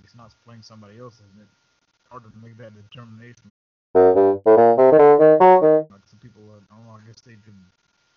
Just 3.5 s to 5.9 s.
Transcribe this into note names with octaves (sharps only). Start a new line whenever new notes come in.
F#2
G2
A2
A#2
C3
D#3
D3
D#3
F#3
D#3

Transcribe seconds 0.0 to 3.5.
It's not playing somebody else's. It's hard to make that determination.